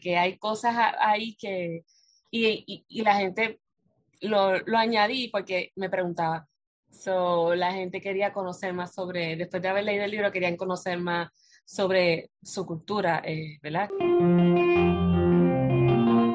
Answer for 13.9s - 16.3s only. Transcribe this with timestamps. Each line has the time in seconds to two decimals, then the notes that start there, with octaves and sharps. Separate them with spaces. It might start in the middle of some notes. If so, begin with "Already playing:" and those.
Already playing: G4
14.00 F4
14.20 F3
14.38 F4
14.56 F4
14.75 F2 G4
14.94 F2
15.13 F3
15.32 C4
15.51 C2
15.70 C2 F4
15.88 A#2 G4
16.07 A#3 F4
16.18 F4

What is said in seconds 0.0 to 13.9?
que hay cosas ahí que, y, y, y la gente lo, lo añadí porque me preguntaba. So, la gente quería conocer más sobre, después de haber leído el libro, querían conocer más sobre su cultura, eh, ¿verdad?